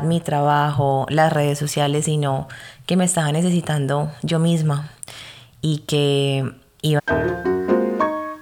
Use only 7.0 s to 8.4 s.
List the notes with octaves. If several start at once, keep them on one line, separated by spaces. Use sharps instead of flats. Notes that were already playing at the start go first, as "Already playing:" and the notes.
D#1 D#2 E5 G6
F3 F4
F#2 F#4
G#3 A#3 C4 F4 F#4
D#4 C#6 G#6